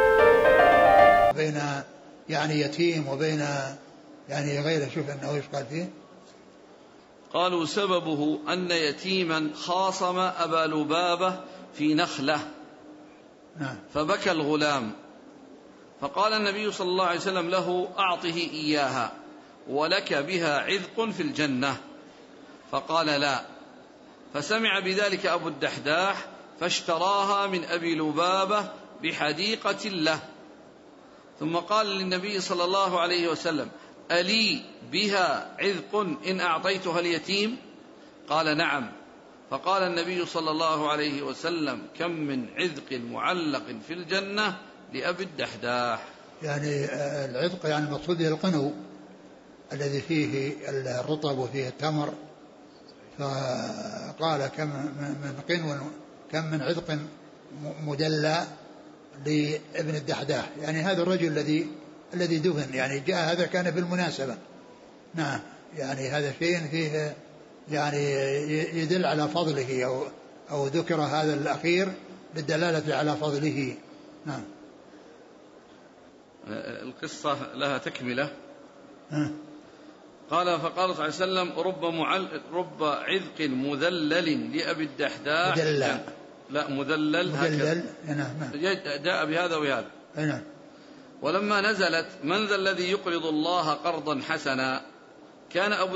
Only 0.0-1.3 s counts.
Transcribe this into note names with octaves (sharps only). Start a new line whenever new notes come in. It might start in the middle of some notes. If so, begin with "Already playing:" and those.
Already playing: A4 C5
A#4 D5
C5 D#5
D5 F5
D5 F5
D#5 G5
D5 F5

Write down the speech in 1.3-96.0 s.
بين يعني يتيم وبين يعني غيره. شوف أنه إيش قال فيه؟ قالوا سببه أن يتيما خاصم أبا لبابة في نخلة. نعم. فبكى الغلام. فقال النبي صلى الله عليه وسلم له أعطه إياها ولك بها عذق في الجنة. فقال لا. فسمع بذلك أبو الدحداح فاشتراها من أبي لبابة بحديقة له. ثم قال للنبي صلى الله عليه وسلم ألي بها عذق إن أعطيتها اليتيم؟ قال نعم. فقال النبي صلى الله عليه وسلم كم من عذق معلق في الجنة لأبي الدحداح. يعني العذق يعني المقصود القنو الذي فيه الرطب وفيه التمر. فقال كم من قنو كم من عذق مدلى لابن الدحداح. يعني هذا الرجل الذي الذي دفن يعني جاء هذا كان بالمناسبة. نعم. يعني هذا شيء فيه يعني يدل على فضله أو أو ذكر هذا الأخير للدلالة على فضله. نعم. القصة لها تكملة. قال فقال صلى الله عليه وسلم رب معل رب عذق مذلل لأبي الدحداح. مدلل لا مذلل مذلل. نعم،, نعم. جاء بهذا وبهذا نعم. ولما نزلت من ذا الذي يقرض الله قرضا حسنا؟ كان أبو